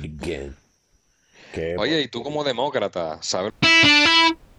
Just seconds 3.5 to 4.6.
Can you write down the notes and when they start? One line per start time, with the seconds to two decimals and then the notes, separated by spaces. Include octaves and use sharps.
3.63 E4
3.84 D4
4.05 E4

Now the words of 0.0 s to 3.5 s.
Again. Oye, y tú como demócrata, ¿sabes